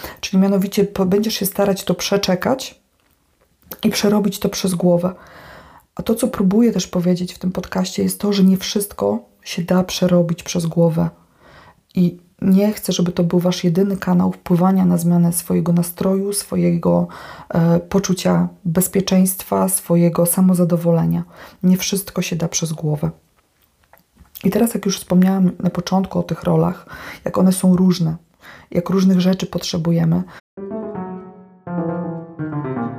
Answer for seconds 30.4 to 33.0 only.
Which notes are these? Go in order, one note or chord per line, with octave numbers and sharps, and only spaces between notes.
G3
A3
G#3
F#3
F3
E3
F3
E3
D#3
D3
C3
A#2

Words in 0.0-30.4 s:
czyli mianowicie będziesz się starać to przeczekać i przerobić to przez głowę. A to, co próbuję też powiedzieć w tym podcaście, jest to, że nie wszystko się da przerobić przez głowę. I nie chcę, żeby to był wasz jedyny kanał wpływania na zmianę swojego nastroju, swojego e, poczucia bezpieczeństwa, swojego samozadowolenia. Nie wszystko się da przez głowę. I teraz, jak już wspomniałam na początku o tych rolach, jak one są różne, jak różnych rzeczy potrzebujemy,